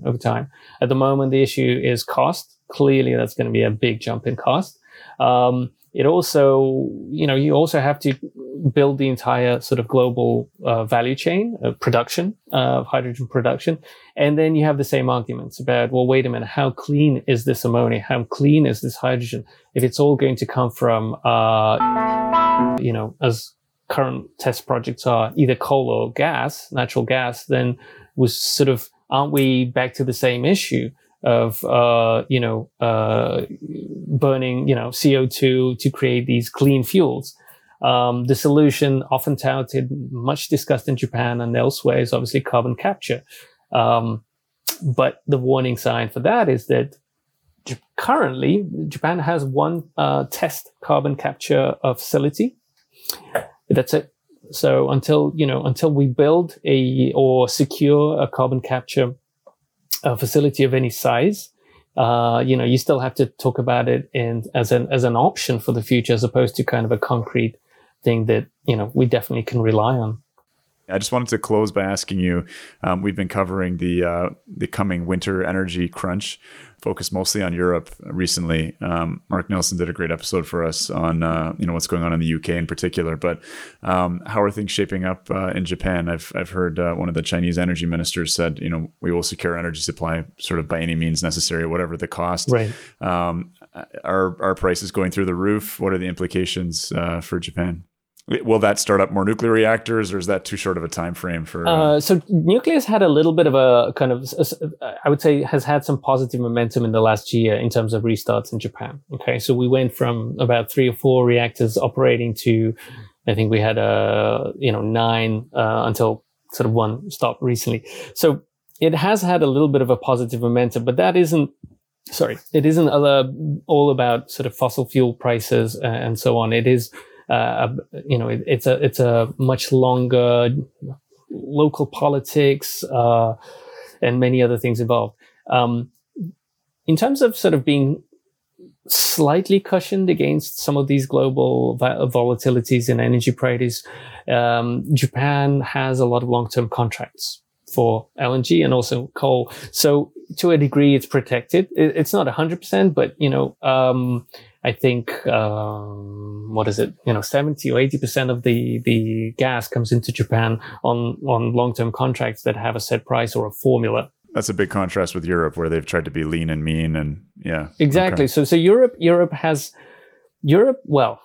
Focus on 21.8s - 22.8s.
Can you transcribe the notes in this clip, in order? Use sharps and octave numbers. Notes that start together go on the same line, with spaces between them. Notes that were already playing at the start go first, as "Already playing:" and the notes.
Already playing: B2 A4
A3
E4
B2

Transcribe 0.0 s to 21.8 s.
over time. At the moment, the issue is cost. Clearly, that's going to be a big jump in cost. Um, it also, you know, you also have to build the entire sort of global uh, value chain of production of uh, hydrogen production. And then you have the same arguments about, well, wait a minute, how clean is this ammonia? How clean is this hydrogen? If it's all going to come from, uh,